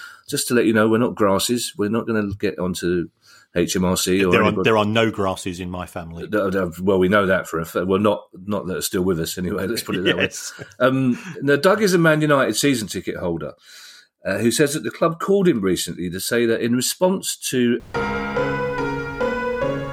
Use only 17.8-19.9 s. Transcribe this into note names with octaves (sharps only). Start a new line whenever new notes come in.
C#2 A#4
C#3 B4
C#3 A#4
A#3 B4
C#3 C#5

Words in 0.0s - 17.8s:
just to let you know, we're not grasses. We're not going to get onto HMRC. there are there are no grasses in my family. Well, we know that for a fact. Well, not not that are still with us anyway. Let's put it that yes. way. Um, now, Doug is a Man United season ticket holder. Uh, who says that the club called him recently to say that in response to